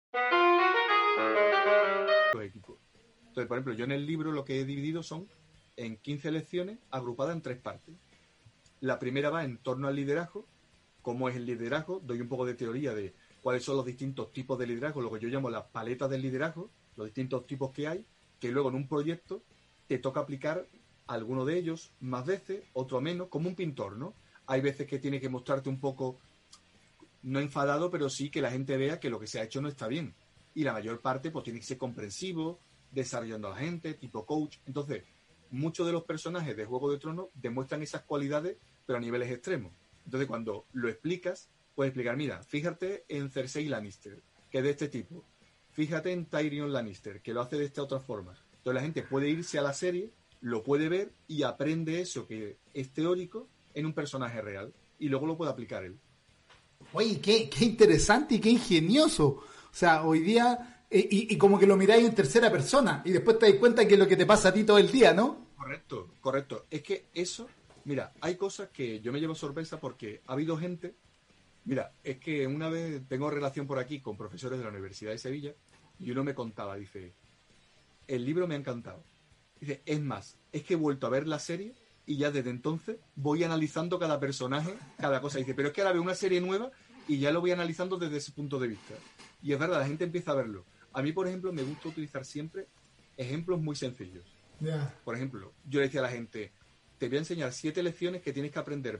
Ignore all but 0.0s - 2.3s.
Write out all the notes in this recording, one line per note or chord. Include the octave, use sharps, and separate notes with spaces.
B3
F4
F#4
A#4
G#4
A2
G#3
G4
G#3
G3
D#5